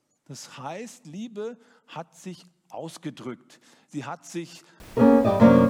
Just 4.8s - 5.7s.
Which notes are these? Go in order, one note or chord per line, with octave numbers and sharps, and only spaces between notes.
A#3 B3 C#4 D#4 G#4 A#4
G2 C#3 G4 D5 D#5
F#2 C3 F#3 A#3 D4 D5